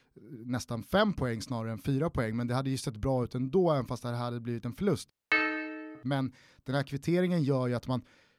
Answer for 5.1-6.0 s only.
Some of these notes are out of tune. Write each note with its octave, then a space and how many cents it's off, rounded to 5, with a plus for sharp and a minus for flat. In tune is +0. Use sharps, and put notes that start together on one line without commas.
D#4 +0 A4 -15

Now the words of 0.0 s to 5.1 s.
nästan fem poäng snarare än fyra poäng, men det hade ju sett bra ut ändå även fast det här hade blivit en förlust.